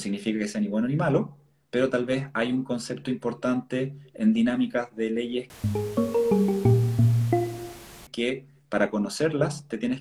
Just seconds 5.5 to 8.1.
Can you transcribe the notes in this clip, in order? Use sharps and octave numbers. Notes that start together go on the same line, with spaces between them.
G#2
G#4
A#3 C#5
A#4
G3 G#4
G4
A#2 G4
A#2
F4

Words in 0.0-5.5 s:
significa que sea ni bueno ni malo, pero tal vez hay un concepto importante en dinámicas de leyes